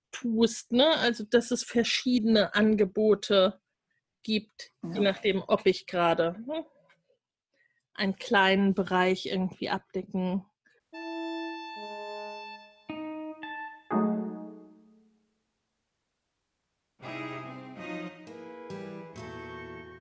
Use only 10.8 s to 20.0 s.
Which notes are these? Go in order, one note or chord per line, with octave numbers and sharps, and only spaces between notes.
E4 A5
G#3
D#4
A5
F#3 G#3 A3 D#4 F#4 G#4
C3 G3 D#4 E4 G4 G#4
C4
F3 F#3 D#4 D#5
A#3 E4 G#4 A#4 B4
E3 G3 G4
E2 A#2 E4 F#4 A4 C#6 G6